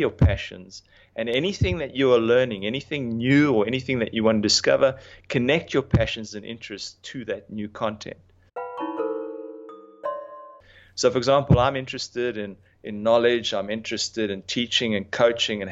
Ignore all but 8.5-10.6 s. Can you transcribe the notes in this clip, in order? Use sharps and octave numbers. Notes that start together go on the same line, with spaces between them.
B4 F5 G5 B5
D#4 E4 C#5 A5 B5 C#6
A4 A#4 C5 D6
D#6
C#5 D5 E5 C6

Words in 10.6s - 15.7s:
So, for example, I'm interested in, in knowledge, I'm interested in teaching and coaching and